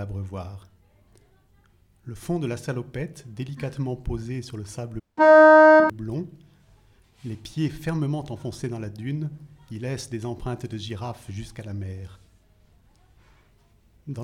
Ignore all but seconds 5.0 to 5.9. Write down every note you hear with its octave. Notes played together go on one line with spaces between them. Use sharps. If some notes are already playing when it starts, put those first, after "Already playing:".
D#4